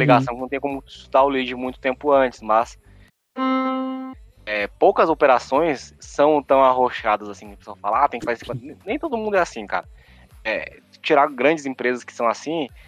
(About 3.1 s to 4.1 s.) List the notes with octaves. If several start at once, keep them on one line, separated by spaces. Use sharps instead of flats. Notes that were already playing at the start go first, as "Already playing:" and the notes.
C4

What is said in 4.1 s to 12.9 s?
é, poucas operações são tão arrochadas assim. A pessoa fala, ah, tem que fazer. Nem todo mundo é assim, cara. É, tirar grandes empresas que são assim,